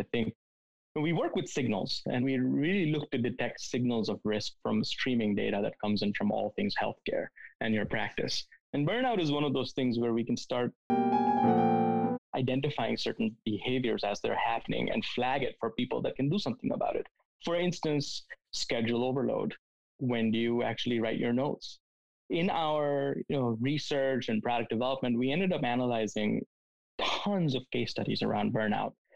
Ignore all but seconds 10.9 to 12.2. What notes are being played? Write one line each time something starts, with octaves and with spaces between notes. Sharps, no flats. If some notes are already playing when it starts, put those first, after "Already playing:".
Already playing: B2 G3 A#3 G5
G#5
G#5
G5
A#2 F3 A3 F#5
G5
B3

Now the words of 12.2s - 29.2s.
identifying certain behaviors as they're happening and flag it for people that can do something about it. For instance, schedule overload. When do you actually write your notes? In our you know, research and product development, we ended up analyzing tons of case studies around burnout